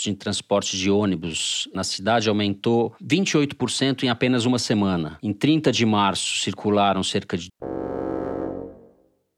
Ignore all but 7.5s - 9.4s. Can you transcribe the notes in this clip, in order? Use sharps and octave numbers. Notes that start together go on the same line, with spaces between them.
F#1 C2